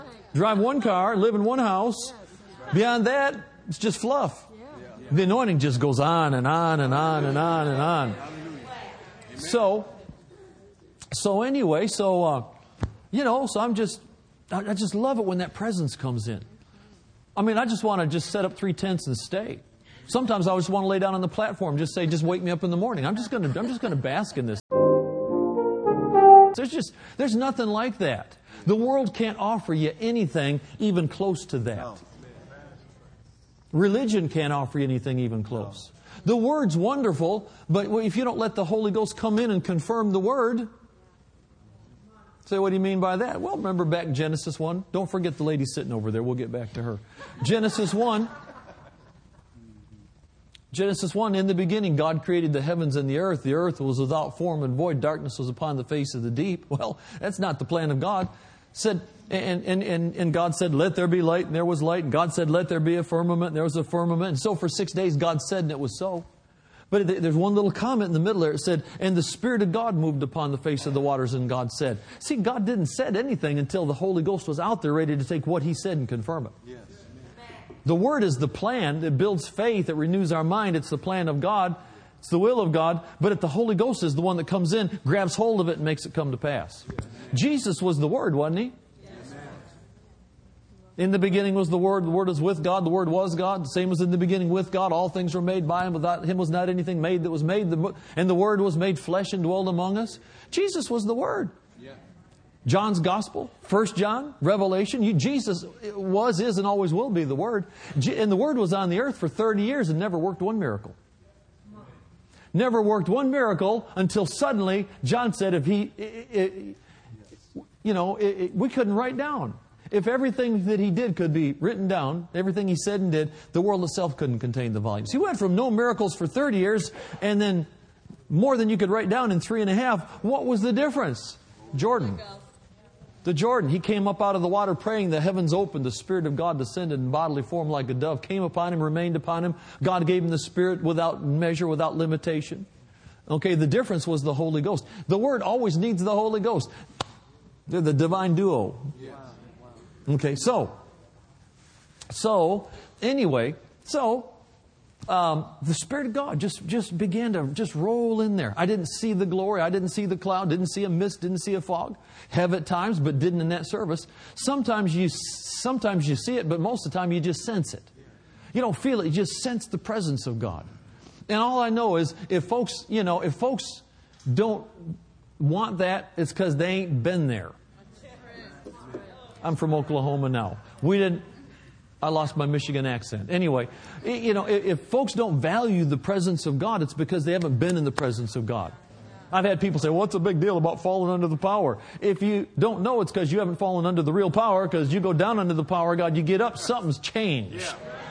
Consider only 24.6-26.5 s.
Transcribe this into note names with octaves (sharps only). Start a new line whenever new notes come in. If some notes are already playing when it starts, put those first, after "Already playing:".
G#1 G2 D#3 G3 C5
A#1 A#2 F3
A#4
D#2 C#3 G3 G#4
G4